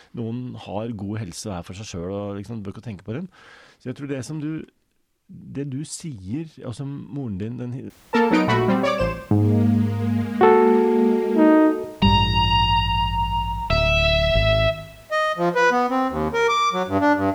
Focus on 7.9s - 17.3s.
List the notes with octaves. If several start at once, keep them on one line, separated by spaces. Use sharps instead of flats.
A#3 A4 A#4 A5
F#3 B3 D#4 D7
A#1 A3 F#4 B5
G3 C4
C#5 D5 D6
A1 C5 E7
G#2 G#3 A#3
F#4 A4
D#4
A1 G2 G3 A#5
D1 E5
G#1
D#5
F3
B4
B3
C4
D#2
A#4
D6
F#3
G2
D4
G2